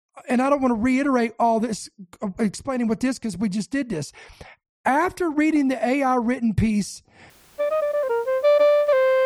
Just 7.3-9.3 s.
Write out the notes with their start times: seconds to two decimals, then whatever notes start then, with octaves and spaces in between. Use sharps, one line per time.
7.59 D5
7.71 D#5
7.82 D5
7.93 D5
8.03 C5
8.09 A#4
8.26 C5
8.43 D5
8.59 D5
8.88 D5
8.93 C5